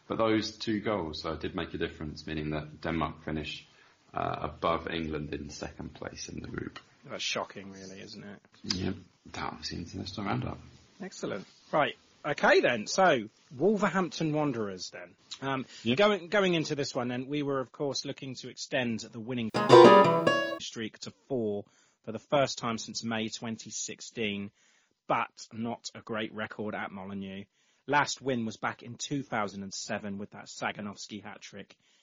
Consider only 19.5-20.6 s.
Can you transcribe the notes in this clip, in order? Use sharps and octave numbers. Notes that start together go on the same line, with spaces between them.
D#2 G#3
F4 F#4 A#4 B4 E5 G5
G3 C#4 G#4 D5
E3
C#5